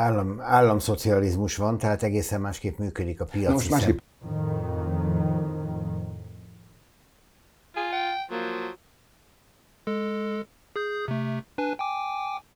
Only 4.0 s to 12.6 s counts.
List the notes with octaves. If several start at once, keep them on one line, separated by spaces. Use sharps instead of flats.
F2 A2 D#3
F4 G#5
G5
F3 F#3 A#3
G#3 A4
G#4 D#6 G6
C3 A3
D4 B4 G#5
G5 G#5 D6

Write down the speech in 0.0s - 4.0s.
állam, államszocializmus van, tehát egészen másképp működik a piaci most másképp